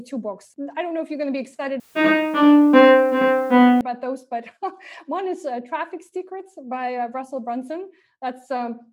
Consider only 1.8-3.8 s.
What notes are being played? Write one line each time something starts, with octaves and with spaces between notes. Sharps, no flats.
D#4
D4
C4
C4
B3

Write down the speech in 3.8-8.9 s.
about those, but one is uh, Traffic Secrets by uh, Russell Brunson. That's um,